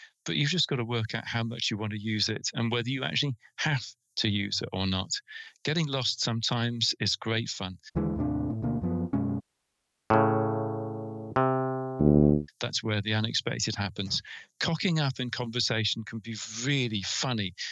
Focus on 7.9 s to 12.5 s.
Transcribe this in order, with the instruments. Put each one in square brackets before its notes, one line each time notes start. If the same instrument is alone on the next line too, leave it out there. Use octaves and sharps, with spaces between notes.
[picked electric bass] D#2 D3 E3 G#3
D#2 A2 C3 D4
A2
D2 B2 D3 A#3
F#2 F3 B3
F#2 B2 G#3 C#4
[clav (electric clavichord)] A2 C#3
C3
[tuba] D2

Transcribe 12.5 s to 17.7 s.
That's where the unexpected happens. Cocking up in conversation can be really funny,